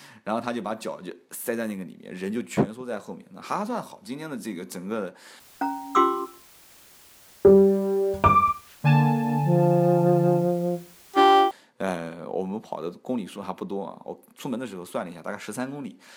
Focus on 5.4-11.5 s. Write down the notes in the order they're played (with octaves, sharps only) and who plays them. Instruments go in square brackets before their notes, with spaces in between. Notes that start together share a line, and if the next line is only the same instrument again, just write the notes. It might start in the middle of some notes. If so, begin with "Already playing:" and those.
[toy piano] C#4 A#5
C#4 F4 G4 C6 D6 E6
[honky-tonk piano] G3
D6
[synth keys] D3 G#5 A5 [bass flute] A#3
[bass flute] F3
[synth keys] D4 F4 [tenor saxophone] G4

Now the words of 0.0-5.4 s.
然后他就把脚就塞在那个里面，人就蜷缩在后面。那还算好，今天的这个整个。